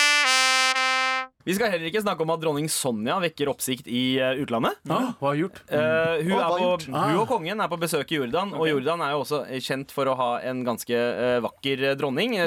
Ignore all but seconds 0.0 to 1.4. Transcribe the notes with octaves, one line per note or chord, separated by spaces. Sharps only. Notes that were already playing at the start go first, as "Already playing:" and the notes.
Already playing: D4
C4
C4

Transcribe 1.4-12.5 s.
Vi skal heller ikke snakke om at dronning Sonja vekker oppsikt i eh, utlandet. Ah, hva har gjort? Uh, hun, er på, gjort? hun og kongen er på besøk i Jordan, og Jordan er jo også kjent for å ha en ganske uh, vakker dronning.